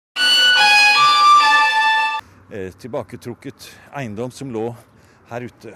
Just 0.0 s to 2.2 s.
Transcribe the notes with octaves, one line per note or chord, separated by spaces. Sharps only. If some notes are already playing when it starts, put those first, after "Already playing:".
F#6
G#5
D6
A5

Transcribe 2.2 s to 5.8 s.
eh, tilbaketrukket eiendom som lå her ute.